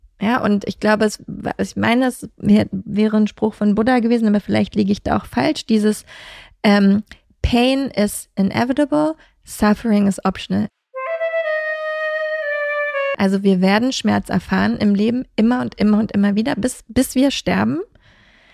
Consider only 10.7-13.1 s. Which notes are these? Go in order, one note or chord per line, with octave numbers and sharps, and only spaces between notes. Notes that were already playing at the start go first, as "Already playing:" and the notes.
C5
E5
E5
E5
D#5
D5
C#5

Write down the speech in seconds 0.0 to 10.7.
Ja, und ich glaube, es, ich meine, es wäre ein Spruch von Buddha gewesen, aber vielleicht liege ich da auch falsch. Dieses ähm, Pain is inevitable, Suffering is optional.